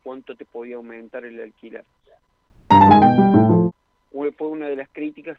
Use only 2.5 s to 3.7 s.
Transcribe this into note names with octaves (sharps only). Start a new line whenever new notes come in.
G2 A#5
A5
D#3 G#3 G#5
B2 G5
G3
A2
F3 A3